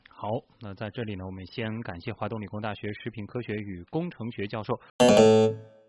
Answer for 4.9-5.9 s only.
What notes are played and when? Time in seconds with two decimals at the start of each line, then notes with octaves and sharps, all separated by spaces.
5.00 B2
5.09 G#2
5.17 A2